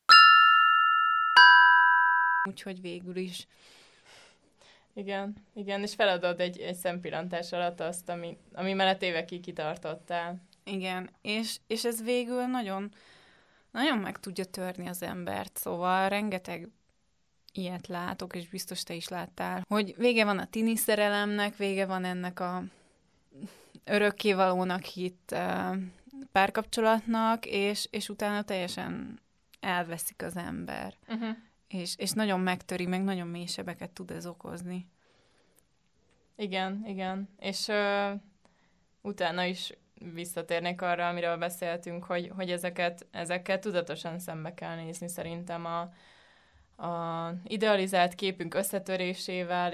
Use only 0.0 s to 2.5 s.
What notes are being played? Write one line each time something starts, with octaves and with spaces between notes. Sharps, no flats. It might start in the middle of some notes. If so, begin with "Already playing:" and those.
E6 F6 A6 F7
B5 G6 G#6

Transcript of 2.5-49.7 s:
úgyhogy végül is igen, igen, és feladod egy, egy szempillantás alatt azt, ami, ami mellett évekig kitartottál. Igen, és, és ez végül nagyon, nagyon meg tudja törni az embert, szóval rengeteg ilyet látok, és biztos te is láttál, hogy vége van a tini szerelemnek, vége van ennek a örökkévalónak hitt párkapcsolatnak, és, és utána teljesen elveszik az ember. Uh-huh. És, és nagyon megtöri, meg nagyon mély sebeket tud ez okozni. Igen, igen. És ö, utána is visszatérnék arra, amiről beszéltünk, hogy, hogy ezeket, ezekkel tudatosan szembe kell nézni szerintem a, a idealizált képünk összetörésével,